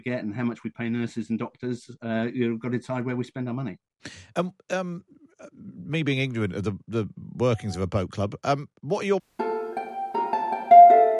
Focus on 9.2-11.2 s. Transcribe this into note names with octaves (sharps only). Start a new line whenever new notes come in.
F4 A4 A5
G5
F4 A4 A#5
A5
G5
F5
F4 A4 E5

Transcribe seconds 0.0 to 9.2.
get and how much we pay nurses and doctors, uh, you've got to decide where we spend our money. Um, um, me being ignorant of the, the workings of a boat club, um, what are your